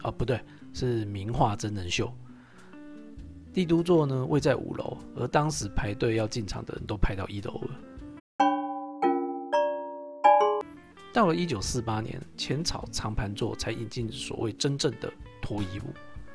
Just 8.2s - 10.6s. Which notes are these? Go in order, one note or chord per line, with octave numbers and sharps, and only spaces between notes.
D4 C#5 G5 B5 C#6
C#4 F4 A#4 G5
D5 A#5 C#6
D#4 D5 G#5 B5
G#4 C6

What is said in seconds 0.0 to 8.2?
哦，不对，是名画真人秀。帝都座呢位在五楼，而当时排队要进场的人都排到一楼了。